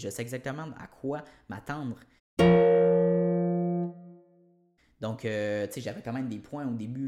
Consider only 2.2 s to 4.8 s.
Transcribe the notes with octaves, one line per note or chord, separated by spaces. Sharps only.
F3 A#4 C#5